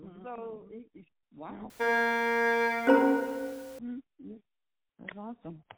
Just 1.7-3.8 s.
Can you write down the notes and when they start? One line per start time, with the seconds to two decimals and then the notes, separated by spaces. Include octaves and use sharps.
1.80 A#3
2.87 C#4 C5 A#5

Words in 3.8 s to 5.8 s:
Mhm. That's awesome.